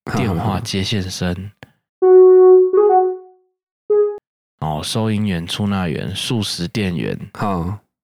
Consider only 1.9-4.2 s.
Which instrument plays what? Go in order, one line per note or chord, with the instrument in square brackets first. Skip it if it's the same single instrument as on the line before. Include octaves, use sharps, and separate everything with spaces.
[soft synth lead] F#4
F#4
G#4
F#4
G#4